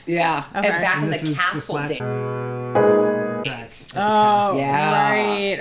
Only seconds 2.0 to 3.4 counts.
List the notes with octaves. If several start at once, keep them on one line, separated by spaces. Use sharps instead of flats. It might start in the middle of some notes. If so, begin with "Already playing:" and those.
Already playing: B2 G#3 B3
A#2 G#3 D#4 G#4 B4